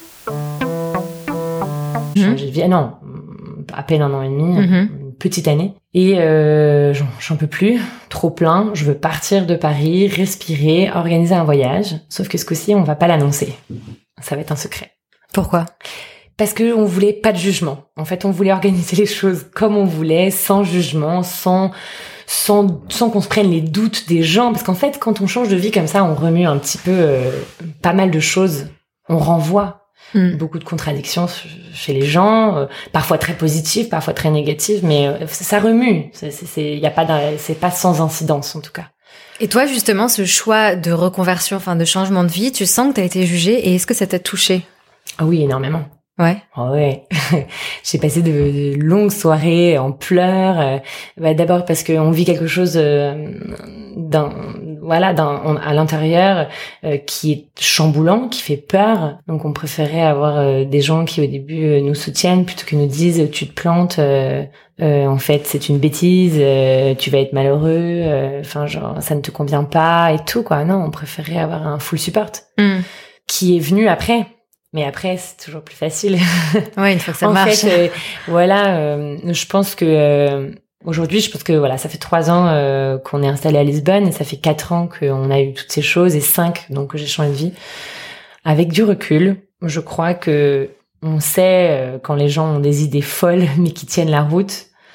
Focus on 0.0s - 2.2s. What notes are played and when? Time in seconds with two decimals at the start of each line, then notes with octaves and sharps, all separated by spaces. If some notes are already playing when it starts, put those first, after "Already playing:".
Already playing: E4
0.27 D3 A3
0.61 E3 C4
0.94 F#3
1.28 E3 D4
1.61 D3 G3
1.95 A#3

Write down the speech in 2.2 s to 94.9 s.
changer de vie. Ah non, à peine un an et demi, Mhm. une petite année. Et euh, j'en- peux plus, trop plein. Je veux partir de Paris, respirer, organiser un voyage. Sauf que ce coup-ci, on va pas l'annoncer. Ça va être un secret. Pourquoi? Parce que on voulait pas de jugement. En fait, on voulait organiser les choses comme on voulait, sans jugement, sans sans sans qu'on se prenne les doutes des gens. Parce qu'en fait, quand on change de vie comme ça, on remue un petit peu euh, pas mal de choses. On renvoie Mhm. beaucoup de contradictions chez les gens, euh, parfois très positives, parfois très négatives, mais euh, ça remue. C'est pas pas sans incidence en tout cas. Et toi, justement, ce choix de reconversion, enfin de changement de vie, tu sens que t'as été jugée et est-ce que ça t'a touché Ah oui, énormément. Ouais. Ah ouais, j'ai passé de, de longues soirées en pleurs. euh, bah, D'abord parce qu'on vit quelque chose euh, d'un, voilà, d'un, on- à l'intérieur euh, qui est chamboulant, qui fait peur. Donc on préférait avoir euh, des gens qui au début euh, nous soutiennent plutôt que nous disent tu te plantes. euh, euh, en fait, c'est une bêtise. euh, tu vas être malheureux. euh, Enfin, genre ça ne te convient pas et tout quoi. Non, on préférait avoir un full support Mhm. qui est venu après. Mais après, c'est toujours plus facile. Ouais, une fois que ça en marche. fait, euh, voilà, euh, je pense que euh, aujourd'hui, je pense que voilà, ça fait trois ans euh, qu'on est installé à Lisbonne et ça fait quatre ans qu'on a eu toutes ces choses et cinq donc que j'ai changé de vie. Avec du recul, je crois que on sait euh, quand les gens ont des idées folles mais qui tiennent la route.